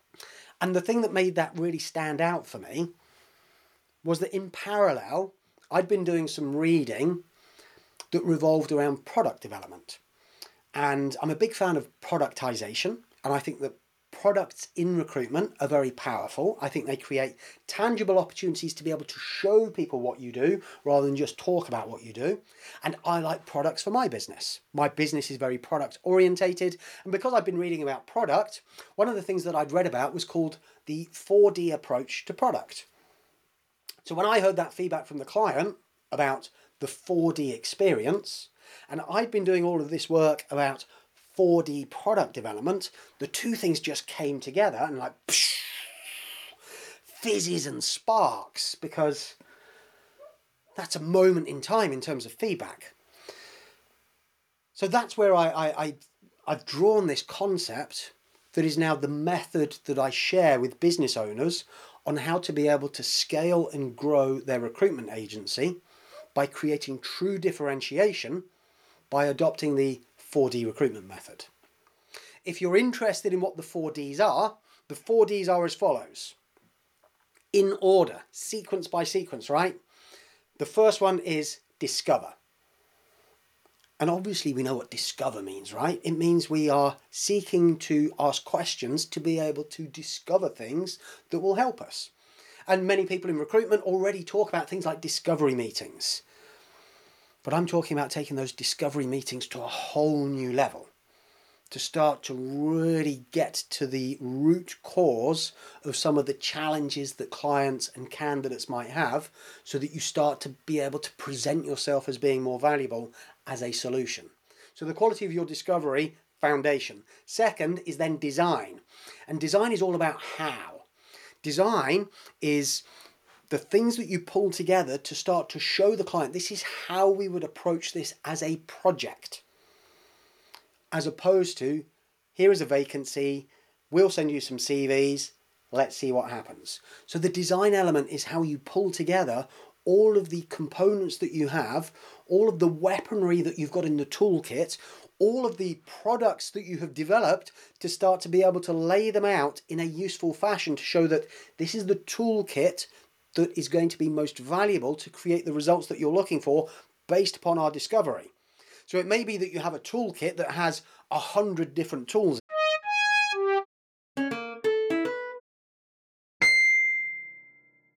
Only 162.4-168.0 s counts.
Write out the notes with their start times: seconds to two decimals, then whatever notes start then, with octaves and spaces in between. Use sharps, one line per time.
162.52 D#5
162.85 G#5
163.34 G4
164.17 C#4
164.31 A#3
164.64 A4
164.90 E4
165.05 B4
166.42 C7